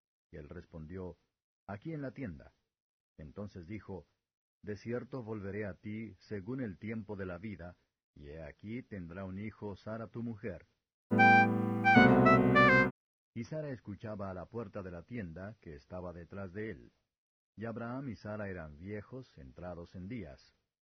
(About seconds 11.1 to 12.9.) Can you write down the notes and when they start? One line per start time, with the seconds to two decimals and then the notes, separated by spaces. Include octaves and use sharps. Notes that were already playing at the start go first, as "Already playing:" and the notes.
Already playing: A2 G3 B3
11.19 G5
11.85 G5
11.95 C2 B2 A3 C4 F#4 F#5
12.26 E5
12.55 D5
12.69 C5